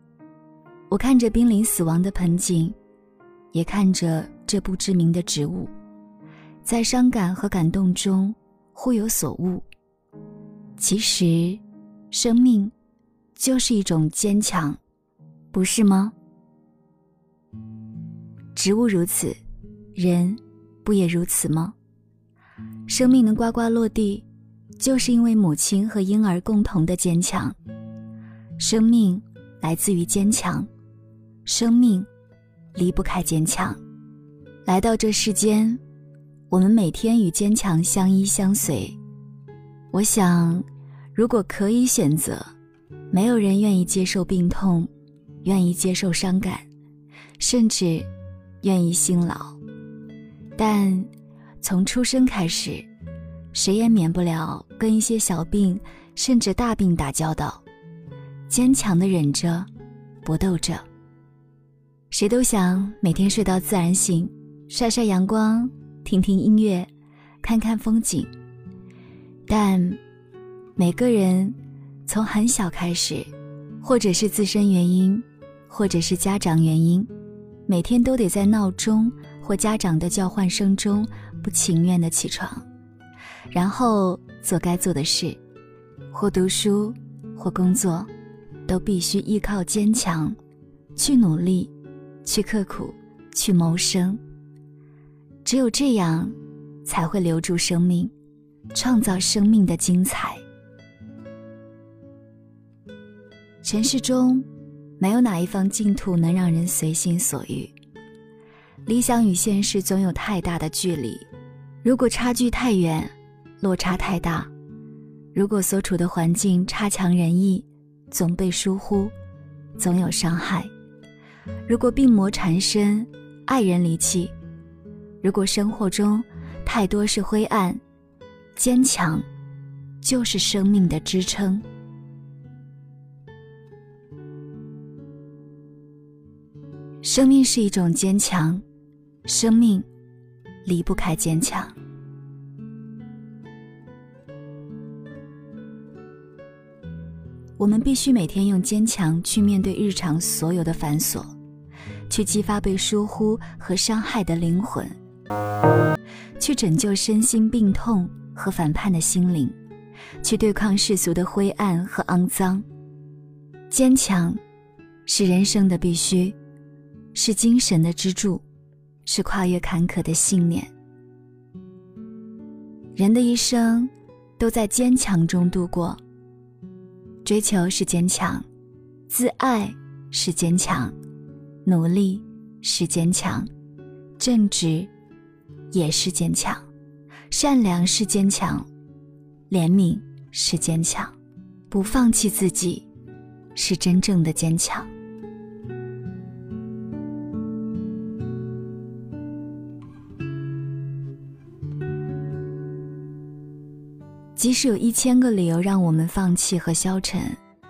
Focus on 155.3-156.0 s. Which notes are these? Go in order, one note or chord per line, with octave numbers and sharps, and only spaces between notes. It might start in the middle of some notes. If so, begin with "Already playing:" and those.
Already playing: G#2
A#2 D#3 D#4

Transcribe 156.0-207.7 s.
去拯救身心病痛。和反叛的心灵，去对抗世俗的灰暗和肮脏。坚强，是人生的必须，是精神的支柱，是跨越坎坷的信念。人的一生，都在坚强中度过。追求是坚强，自爱是坚强，努力是坚强，正直也是坚强。善良是坚强，怜悯是坚强，不放弃自己，是真正的坚强。即使有一千个理由让我们放弃和消沉，